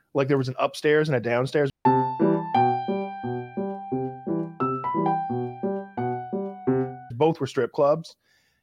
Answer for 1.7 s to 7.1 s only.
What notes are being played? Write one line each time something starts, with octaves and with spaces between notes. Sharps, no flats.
C3 A5
E3 G3
B2 G5
G3
B2
G3
C3
E3 G3
C3 E6
B5
E3 G3
G5
B2
G3
B2 F#5
G3
C3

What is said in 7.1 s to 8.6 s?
Both were strip clubs,